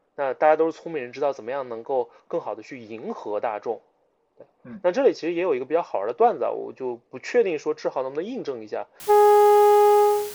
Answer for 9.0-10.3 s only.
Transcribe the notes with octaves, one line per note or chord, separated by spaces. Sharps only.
G#4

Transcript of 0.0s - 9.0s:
那大家都是聪明人，知道怎么样能够更好的去迎合大众。对，嗯，那这里其实也有一个比较好玩的段子，啊，我就不确定说志豪能不能印证一下。